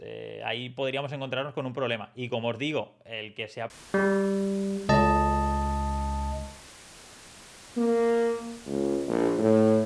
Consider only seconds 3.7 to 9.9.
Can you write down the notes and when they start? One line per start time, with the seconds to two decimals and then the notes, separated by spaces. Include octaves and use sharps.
3.94 G3
4.89 C#2 D#5 A5
7.77 A#3
8.66 C#2
9.08 A#1
9.38 A2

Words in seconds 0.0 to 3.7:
eh, ahí podríamos encontrarnos con un problema. Y como os digo, el que sea